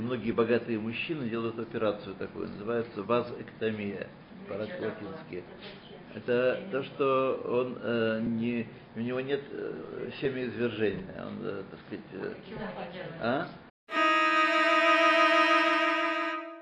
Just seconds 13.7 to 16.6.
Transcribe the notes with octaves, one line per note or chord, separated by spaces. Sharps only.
D#4 E4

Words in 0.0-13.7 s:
многие богатые мужчины делают операцию такую, называется вазэктомия по-латински. Это то, что он э, не, у него нет э, семяизвержения, он, э, так сказать, э, а?